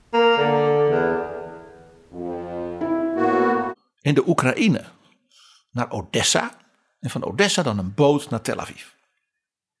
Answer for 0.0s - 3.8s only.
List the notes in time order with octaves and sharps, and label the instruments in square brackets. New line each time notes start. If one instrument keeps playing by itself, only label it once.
[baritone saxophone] A#3
D3
E2
[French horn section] F2
[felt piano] E4
[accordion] A2 F#4 [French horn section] A#3 B3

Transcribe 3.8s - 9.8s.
en de Oekraïne naar Odessa. En van Odessa dan een boot naar Tel Aviv.